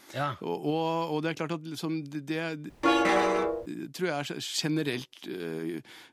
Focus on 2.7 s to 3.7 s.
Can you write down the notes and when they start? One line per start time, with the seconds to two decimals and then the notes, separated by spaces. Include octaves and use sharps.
2.83 E2 A#2 C#4 E4 F4 C#5 C#6 F6
3.05 F#3 B3 G#4